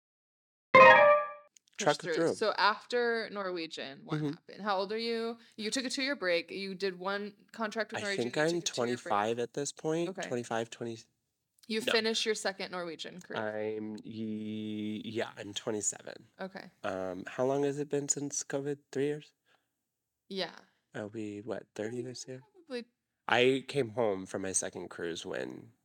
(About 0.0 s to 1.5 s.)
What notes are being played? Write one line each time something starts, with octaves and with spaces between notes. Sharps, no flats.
C5
D#5
A#5
G#5
D5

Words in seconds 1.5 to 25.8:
Truck through. through. So after Norwegian, what Mhm. happened? How old are you? You took a two year break. You did one contract with I Norwegian. I think I'm took a two-year break. 25 at this point. Okay. 25, 20. You No. finished your second Norwegian career. I'm yeah, I'm 27. okay. Um, how long has it been since COVID? Three years? Yeah. I'll be what, 30 this year? Probably. I came home from my second cruise when